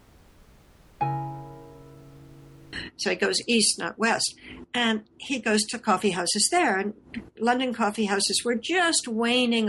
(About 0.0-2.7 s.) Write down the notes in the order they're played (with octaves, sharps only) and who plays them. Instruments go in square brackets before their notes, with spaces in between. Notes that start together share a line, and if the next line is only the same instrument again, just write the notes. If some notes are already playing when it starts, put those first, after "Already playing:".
[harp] C#3 E4 A#4 [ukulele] G#5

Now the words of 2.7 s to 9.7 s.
So he goes east, not west. And he goes to coffee houses there. And London coffee houses were just waning